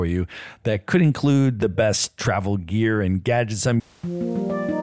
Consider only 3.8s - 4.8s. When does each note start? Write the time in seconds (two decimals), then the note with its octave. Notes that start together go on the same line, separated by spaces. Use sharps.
4.04 F3
4.21 A#3
4.35 G3
4.50 D5
4.69 D#4